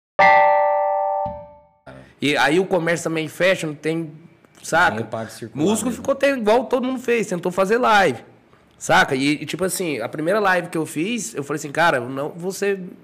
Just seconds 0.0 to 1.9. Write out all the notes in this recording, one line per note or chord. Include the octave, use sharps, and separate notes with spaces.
D5 G5 A5 A#5 B6 C7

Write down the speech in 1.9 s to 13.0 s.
É, e aí o comércio também fecha, não tem. Saca? Músico ficou até igual todo mundo fez, tentou fazer live. Saca? E, e, tipo assim, a primeira live que eu fiz, eu falei assim, cara, não vou ser